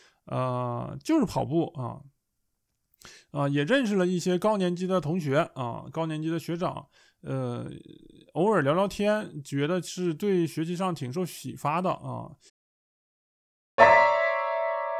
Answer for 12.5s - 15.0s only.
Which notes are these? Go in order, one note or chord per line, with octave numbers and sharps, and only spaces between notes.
C#5 D5 E5 A#5 C6 B6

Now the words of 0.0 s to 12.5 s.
呃，就是跑步啊，啊，也认识了一些高年级的同学啊，高年级的学长。呃，偶尔聊聊天，觉得是对学习上挺受启发的啊，